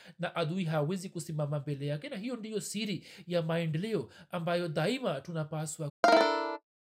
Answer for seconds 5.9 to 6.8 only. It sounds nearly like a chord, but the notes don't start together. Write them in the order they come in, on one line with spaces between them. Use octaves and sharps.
F5 A#4 E4 A4 D4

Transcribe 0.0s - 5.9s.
na adui hawezi kusimama mbele yake na hiyo ndiyo siri ya maendeleo ambayo daima tunapaswa